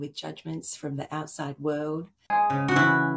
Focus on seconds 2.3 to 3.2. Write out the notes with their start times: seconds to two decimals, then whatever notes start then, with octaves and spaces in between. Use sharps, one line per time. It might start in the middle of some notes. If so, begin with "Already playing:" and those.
Already playing: G#3 G#4
2.50 C#3
2.68 F#4
2.75 E3 E4